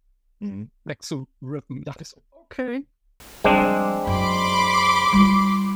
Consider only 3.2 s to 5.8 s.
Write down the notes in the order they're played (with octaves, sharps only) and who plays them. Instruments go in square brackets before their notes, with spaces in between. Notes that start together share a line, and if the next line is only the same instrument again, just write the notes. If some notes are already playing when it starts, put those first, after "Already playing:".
[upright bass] F3 G3 [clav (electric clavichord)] G#3 C4 D4
[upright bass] F#2 [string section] B5 C6 D6
[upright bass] G3 F4